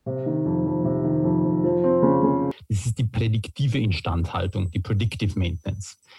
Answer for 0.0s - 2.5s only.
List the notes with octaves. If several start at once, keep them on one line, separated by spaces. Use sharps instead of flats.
C3
D#3
F2
F2
C3
D#3
F2
F2
F3
C4
C#3
C#3